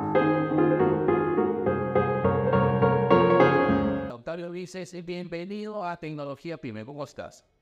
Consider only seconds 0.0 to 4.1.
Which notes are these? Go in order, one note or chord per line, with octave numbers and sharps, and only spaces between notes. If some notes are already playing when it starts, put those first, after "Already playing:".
Already playing: G#1
G#4 C5
D#3
D#3
F4 G#4
C5
G#1 F#4 A#4
G#1 F4 G#4
G#2 F#4 A#4
C2 G#4 C5
C2 G#4 C5
C2 A#4 C#5
C5
C2 A#4 C#5
C2 A#4 C#5
F3 A#4 C#5
C#5
C#3 G#4 C5
C#2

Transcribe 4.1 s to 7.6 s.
Octavio Vices, bienvenido a Tecnología Pyme, ¿cómo estás?